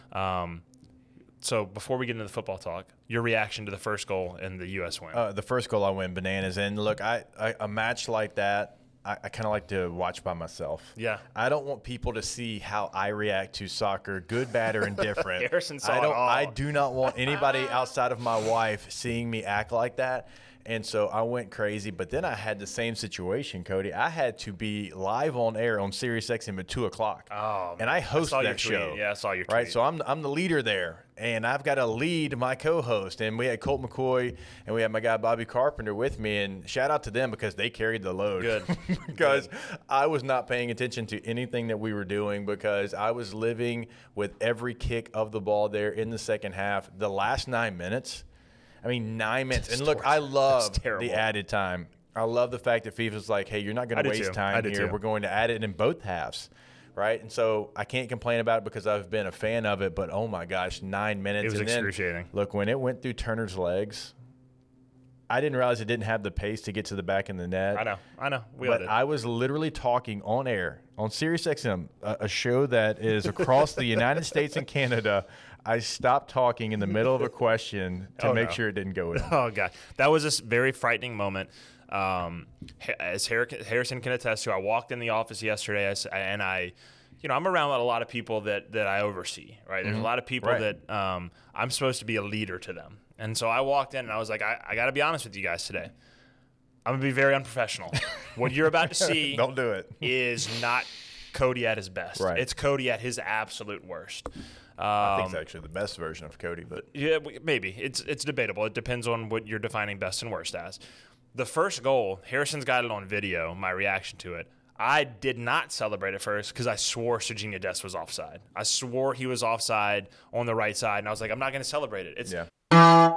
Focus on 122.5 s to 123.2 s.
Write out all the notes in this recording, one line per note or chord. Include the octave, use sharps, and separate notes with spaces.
E3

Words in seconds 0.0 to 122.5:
Um, so before we get into the football talk, your reaction to the first goal and the U.S. win? Uh, the first goal I went bananas. And look, I, I a match like that, I, I kind of like to watch by myself. Yeah. I don't want people to see how I react to soccer, good, bad, or indifferent. Harrison saw I don't. all. I do not want anybody outside of my wife seeing me act like that. And so I went crazy, but then I had the same situation, Cody. I had to be live on air on Sirius XM at two o'clock. Oh, and I host your that tweet. show. Yeah, I saw your Right, so I'm I'm the leader there, and I've got to lead my co-host. And we had Colt McCoy, and we had my guy Bobby Carpenter with me. And shout out to them because they carried the load. Good. because I was not paying attention to anything that we were doing because I was living with every kick of the ball there in the second half. The last nine minutes, I mean nine minutes. And look, I love the added time. I love the fact that FIFA's like, hey, you're not going to waste too. Time here. too. We're going to add it in both halves. Right. And so I can't complain about it because I've been a fan of it, but oh my gosh, nine minutes. It was and then, excruciating. look, when it went through Turner's legs, I didn't realize it didn't have the pace to get to the back of the net. I know, I know. We But. I was literally talking on air on SiriusXM, a, a show that is across the United States and Canada. I stopped talking in the middle of a question to Oh, make no. sure it didn't go in. Oh god, that was a very frightening moment. Um, as Harrison can attest to, I walked in the office yesterday and I, you know, I'm around a lot of people that that I oversee. Right, there's a lot of people Right. that um, I'm supposed to be a leader to them, and so I walked in and I was like, I, I got to be honest with you guys today. I'm gonna be very unprofessional. what you're about to see Don't do it. is not Cody at his best. Right. It's Cody at his absolute worst. I think Um, it's actually the best version of Cody, but yeah, maybe it's it's debatable. It depends on what you're defining best and worst as. The first goal, Harrison's got it on video. My reaction to it, I did not celebrate at first because I swore Sergiño Dest was offside. I swore he was offside on the right side, and I was like, I'm not going to celebrate it. It's Yeah.